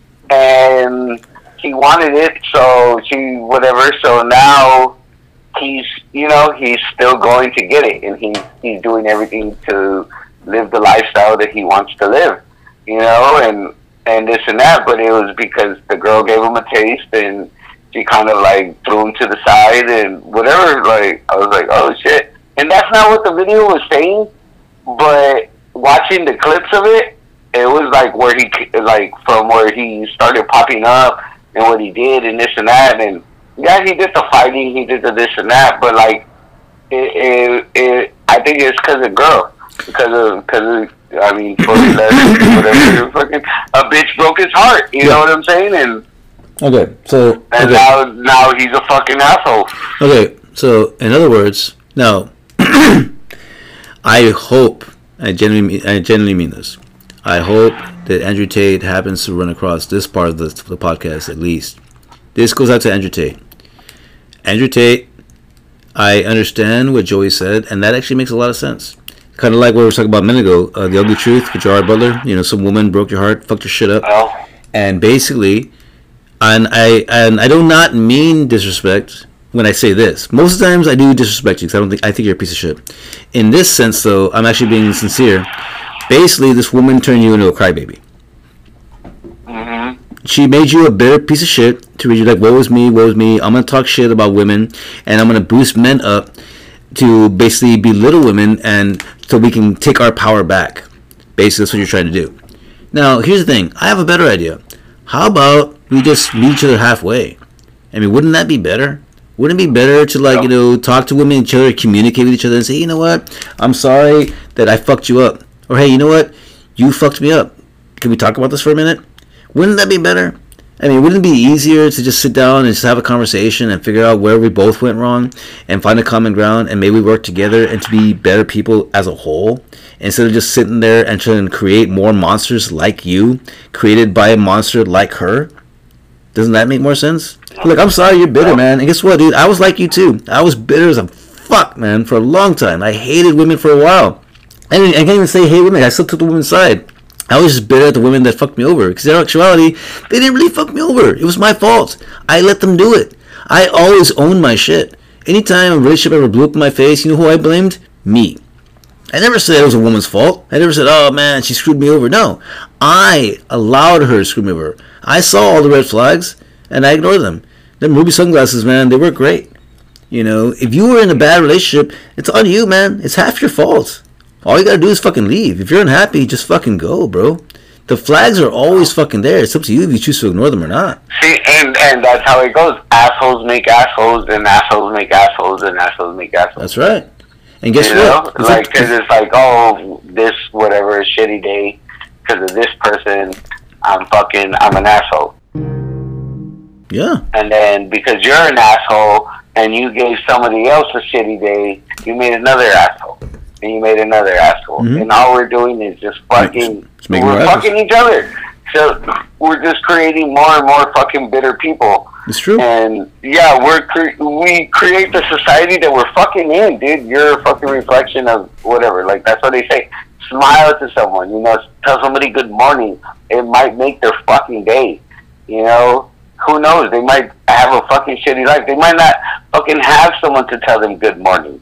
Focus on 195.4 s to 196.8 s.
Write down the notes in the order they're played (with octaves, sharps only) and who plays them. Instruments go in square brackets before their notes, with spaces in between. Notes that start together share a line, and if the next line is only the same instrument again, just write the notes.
[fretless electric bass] C2 D#3